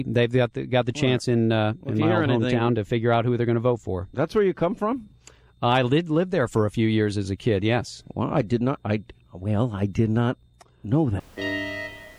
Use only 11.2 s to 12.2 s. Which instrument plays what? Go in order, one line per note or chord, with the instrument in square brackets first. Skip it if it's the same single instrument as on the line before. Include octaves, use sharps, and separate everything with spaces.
[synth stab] G2 A#5 [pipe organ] D#5 E5